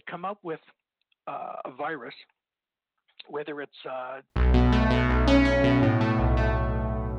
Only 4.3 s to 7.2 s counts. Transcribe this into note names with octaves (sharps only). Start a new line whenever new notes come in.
B1
B2
A3
B2
B1
C#4
C#4
B2
A2
A3
B1
A3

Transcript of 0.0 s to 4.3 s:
come up with uh, a virus whether it's uh,